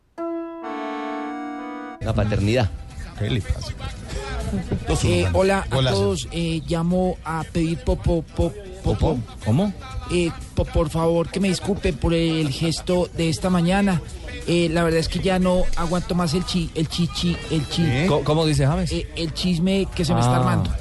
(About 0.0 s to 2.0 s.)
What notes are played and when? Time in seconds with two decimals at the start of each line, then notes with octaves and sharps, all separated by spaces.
0.18 E4
0.63 A3 A#3 D4 F#5
1.58 B3